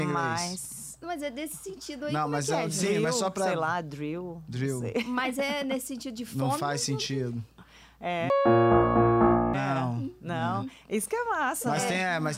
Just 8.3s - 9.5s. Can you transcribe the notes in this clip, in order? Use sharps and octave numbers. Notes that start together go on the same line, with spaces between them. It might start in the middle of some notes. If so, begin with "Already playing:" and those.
Already playing: C#5
A#2
A#1
A#2
A#1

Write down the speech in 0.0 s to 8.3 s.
em inglês? Mas. Mas é desse sentido aí. Não, como mas é é- é, sim, drill, mas só pra- Sei lá, drill. Drill. sei. Mas é nesse sentido de fome. Não faz sentido. É.